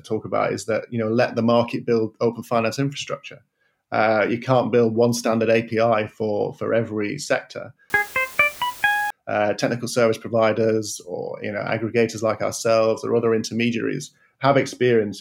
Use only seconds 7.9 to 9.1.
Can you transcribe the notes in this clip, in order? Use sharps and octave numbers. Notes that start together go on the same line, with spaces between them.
G#4
C5
D5
B5
G#5